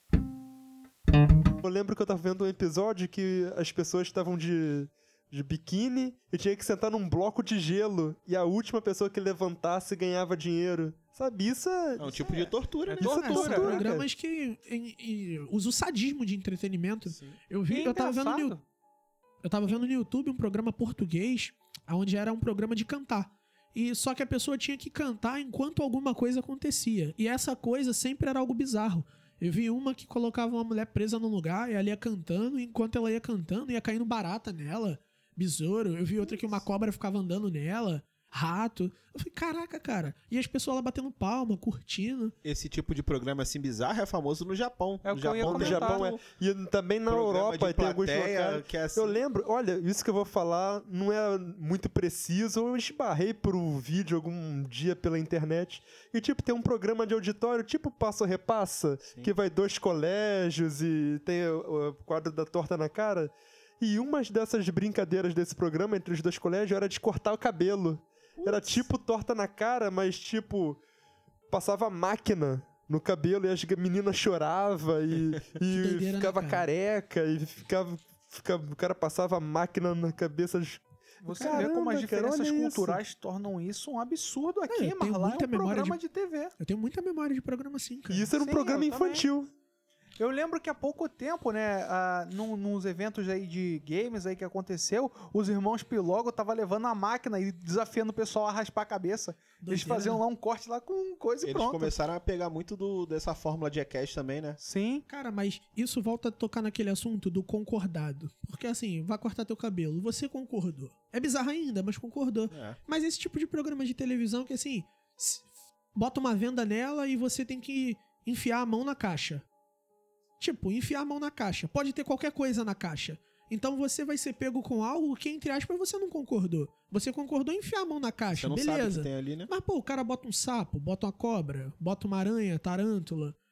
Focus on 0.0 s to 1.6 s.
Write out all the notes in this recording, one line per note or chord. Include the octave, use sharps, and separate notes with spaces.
C4
D#3
D3
D#3
D#3